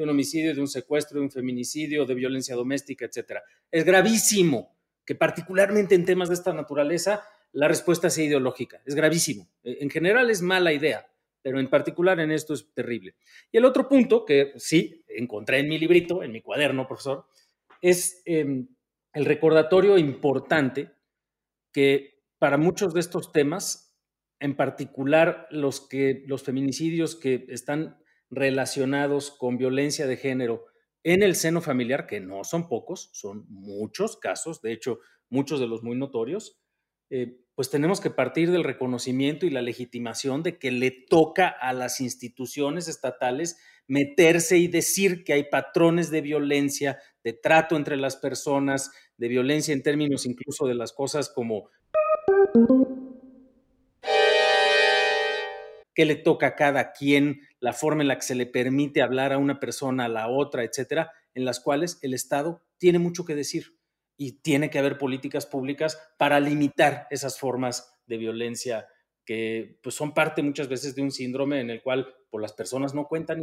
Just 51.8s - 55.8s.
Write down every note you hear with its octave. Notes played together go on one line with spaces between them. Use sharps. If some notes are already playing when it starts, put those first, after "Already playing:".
D#5
G4
A#3
C4
G#4 A4 B4 D5 D#5 G5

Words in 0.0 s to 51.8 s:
un homicidio, de un secuestro, de un feminicidio, de violencia doméstica, etcétera. Es gravísimo que particularmente en temas de esta naturaleza la respuesta sea ideológica. Es gravísimo. En general es mala idea, pero en particular en esto es terrible. Y el otro punto que sí encontré en mi librito, en mi cuaderno, profesor, es em, el recordatorio importante que para muchos de estos temas en particular los, que, los feminicidios que están relacionados con violencia de género en el seno familiar, que no son pocos, son muchos casos, de hecho, muchos de los muy notorios, eh, pues tenemos que partir del reconocimiento y la legitimación de que le toca a las instituciones estatales meterse y decir que hay patrones de violencia, de trato entre las personas, de violencia en términos incluso de las cosas como